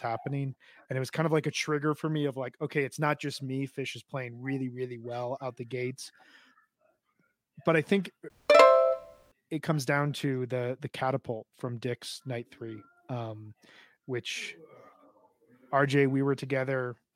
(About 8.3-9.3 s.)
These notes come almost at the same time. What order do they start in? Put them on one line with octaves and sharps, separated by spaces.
D5 E5 C5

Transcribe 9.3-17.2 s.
it comes down to the the catapult from Dick's Night Three, um, which RJ we were together.